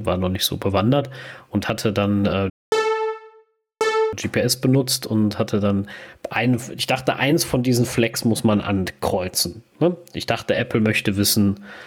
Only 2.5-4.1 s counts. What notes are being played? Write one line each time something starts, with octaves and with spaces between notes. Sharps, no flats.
A4
A4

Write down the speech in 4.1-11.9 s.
GPS benutzt und hatte dann ein, ich dachte, eins von diesen Flex muss man ankreuzen. Ne? Ich dachte, Apple möchte wissen,